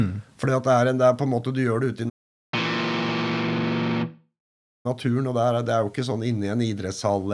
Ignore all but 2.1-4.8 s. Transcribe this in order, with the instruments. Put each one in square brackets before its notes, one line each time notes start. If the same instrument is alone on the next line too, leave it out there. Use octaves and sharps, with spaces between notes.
[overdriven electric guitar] A#2 E3